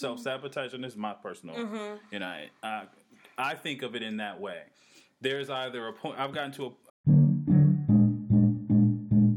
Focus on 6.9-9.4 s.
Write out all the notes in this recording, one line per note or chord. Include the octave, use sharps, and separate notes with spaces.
D3 F#3 A#3 D4
D3 F#3 A#3 D4
A#2 G#3 D4
A#2 G#3 D4
A#2 G#3 D4
A#2 G#3 D4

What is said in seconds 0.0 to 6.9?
self sabotage, and this is my personal, mm-hmm. you know, I, I think of it in that way. there's either a point I've gotten to a